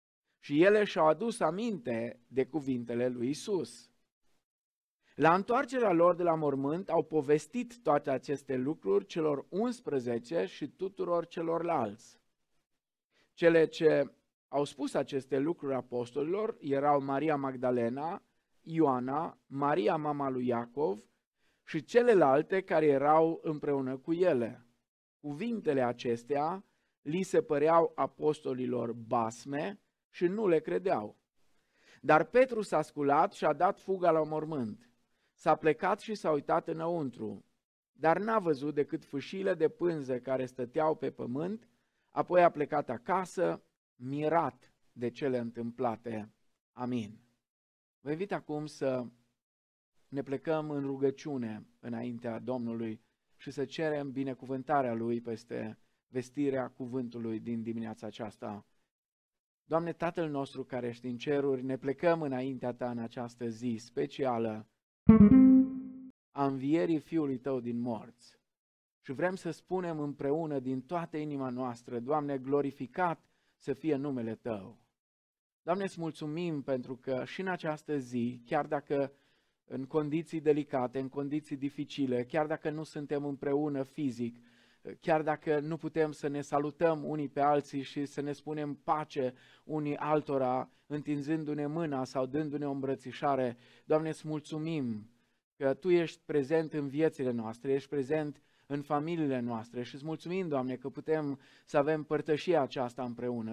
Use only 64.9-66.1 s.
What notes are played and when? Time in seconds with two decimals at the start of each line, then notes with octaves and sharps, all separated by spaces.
65.09 A3
65.20 G#3
65.31 C4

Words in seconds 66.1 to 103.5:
a învierii Fiului Tău din morți. Și vrem să spunem împreună din toată inima noastră, Doamne, glorificat să fie numele Tău. Doamne, îți mulțumim pentru că și în această zi, chiar dacă în condiții delicate, în condiții dificile, chiar dacă nu suntem împreună fizic, chiar dacă nu putem să ne salutăm unii pe alții și să ne spunem pace unii altora, întinzându-ne mâna sau dându-ne o îmbrățișare, Doamne, îți mulțumim că Tu ești prezent în viețile noastre, ești prezent în familiile noastre și îți mulțumim, Doamne, că putem să avem părtășia aceasta împreună.